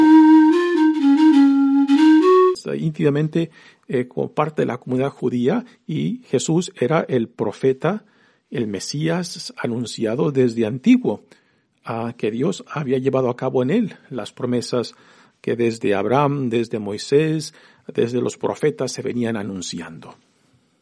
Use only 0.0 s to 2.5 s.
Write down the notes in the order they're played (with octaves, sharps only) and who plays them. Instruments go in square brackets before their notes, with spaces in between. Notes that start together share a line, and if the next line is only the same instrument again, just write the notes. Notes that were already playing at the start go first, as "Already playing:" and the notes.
Already playing: [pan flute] D#4
F4
D#4
D#4
C#4
D#4
C#4
C#4
D#4
F#4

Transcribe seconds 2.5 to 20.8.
íntimamente eh, como parte de la comunidad judía y Jesús era el profeta, el Mesías anunciado desde antiguo, que Dios había llevado a cabo en él las promesas que desde Abraham, desde Moisés, desde los profetas se venían anunciando.